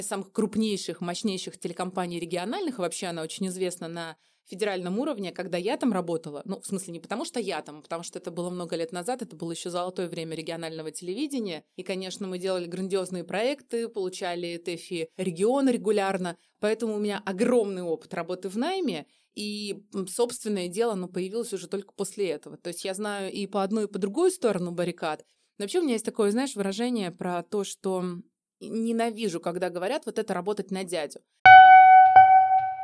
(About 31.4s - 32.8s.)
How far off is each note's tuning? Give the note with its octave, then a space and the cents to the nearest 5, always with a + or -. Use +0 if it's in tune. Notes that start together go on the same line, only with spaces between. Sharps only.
F#5 +25
F#5 +40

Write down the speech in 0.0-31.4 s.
из самых крупнейших, мощнейших телекомпаний региональных. Вообще она очень известна на федеральном уровне, когда я там работала, ну, в смысле, не потому что я там, а потому что это было много лет назад, это было еще золотое время регионального телевидения, и, конечно, мы делали грандиозные проекты, получали ТЭФИ регион регулярно, поэтому у меня огромный опыт работы в найме, и собственное дело, оно появилось уже только после этого. То есть я знаю и по одну, и по другую сторону баррикад. Но вообще у меня есть такое, знаешь, выражение про то, что ненавижу, когда говорят вот это работать на дядю.